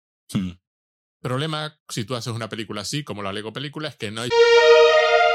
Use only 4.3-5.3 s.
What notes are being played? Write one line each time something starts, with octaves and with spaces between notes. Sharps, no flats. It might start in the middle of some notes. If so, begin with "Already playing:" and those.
Already playing: A#4
D#5
F5